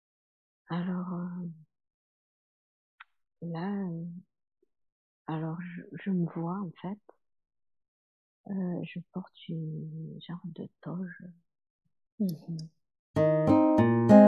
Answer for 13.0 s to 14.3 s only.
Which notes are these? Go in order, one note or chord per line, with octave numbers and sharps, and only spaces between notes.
D#3
C4 D#4
A#2
G#3 C4